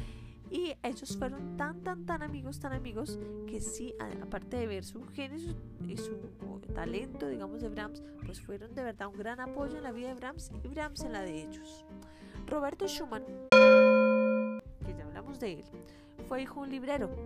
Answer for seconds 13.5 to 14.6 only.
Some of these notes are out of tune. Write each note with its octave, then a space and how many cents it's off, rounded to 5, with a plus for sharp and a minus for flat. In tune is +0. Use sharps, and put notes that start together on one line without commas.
A3 -15 C5 +0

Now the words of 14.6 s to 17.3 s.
que ya hablamos de él, fue hijo de un librero.